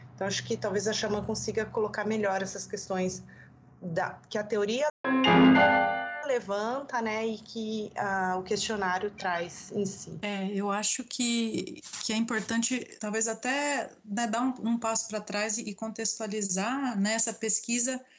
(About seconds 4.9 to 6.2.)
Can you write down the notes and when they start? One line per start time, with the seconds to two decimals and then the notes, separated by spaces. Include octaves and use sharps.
5.04 C4 G#6
5.24 G#1 F2 G#4 G#5 C7 F7
5.55 D5 F5 G5 A5 F#6 C7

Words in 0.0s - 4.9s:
Então, acho que talvez a Chama consiga colocar melhor essas questões da, que a teoria